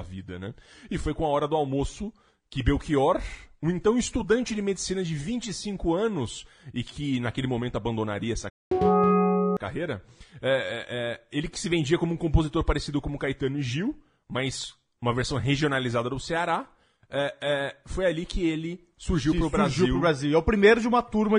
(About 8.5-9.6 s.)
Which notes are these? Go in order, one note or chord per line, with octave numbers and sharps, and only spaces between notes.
F#4
F#3 G#4
F#3